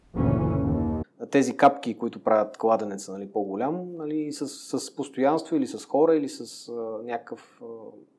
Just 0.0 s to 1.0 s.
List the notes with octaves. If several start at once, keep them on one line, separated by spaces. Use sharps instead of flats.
F#1 D2 A#2 E3 C#4
D#2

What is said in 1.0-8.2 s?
тези капки, които правят кладенеца нали, по-голям, нали, с, с постоянство или с хора, или с а, някакъв а,